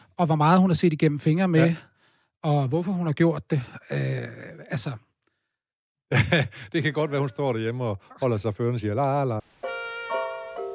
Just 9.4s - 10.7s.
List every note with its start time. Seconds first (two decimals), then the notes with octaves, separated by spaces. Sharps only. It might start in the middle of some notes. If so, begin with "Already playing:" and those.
9.63 G#4 A#4 C5 F5 G#5 C6
10.10 G#4 C5 E5 A#5 C#6
10.56 G4 A#4 F5 C6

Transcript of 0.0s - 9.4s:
og hvor meget hun har set igennem fingre med, ja. og hvorfor hun har gjort det. Øh, altså, det kan godt være, hun står derhjemme og holder sig førende og siger, la la